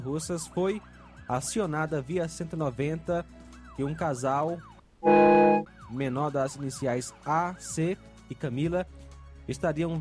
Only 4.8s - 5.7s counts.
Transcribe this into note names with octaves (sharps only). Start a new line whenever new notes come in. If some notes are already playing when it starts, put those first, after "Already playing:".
D#3 G#3 F4 B4 G#5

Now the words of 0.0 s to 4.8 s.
Russas foi acionada via 190 e um casal